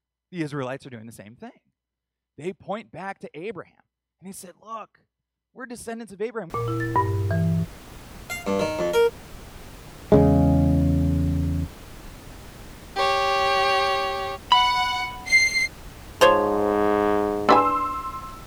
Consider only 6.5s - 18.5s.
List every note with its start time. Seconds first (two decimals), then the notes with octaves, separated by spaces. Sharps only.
6.54 A#2
6.68 E4
6.80 A6
6.96 G2
7.31 E3
8.30 F5
8.47 G2
8.60 D#3
8.79 F2
8.94 A#4
10.12 E2 C#3 G#3
12.96 G4 C#5
14.52 F#5 B5
15.28 C7
16.21 G#2 F3 C5 C#5
17.49 D4 B4 G#5 C6 E6